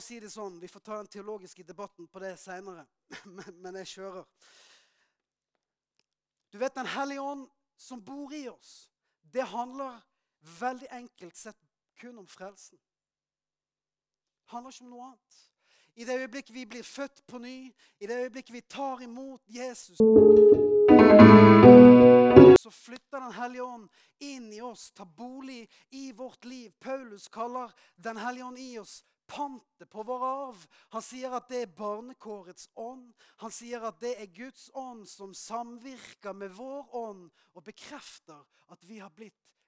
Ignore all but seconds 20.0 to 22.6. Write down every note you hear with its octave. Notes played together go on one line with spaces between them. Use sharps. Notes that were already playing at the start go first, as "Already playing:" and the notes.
Already playing: A3
G#4
G#4
B3 D#4
A3
G#3
A2 A3
G#3
B2 B3 B4
B4
B3
C#3 C#4 F#4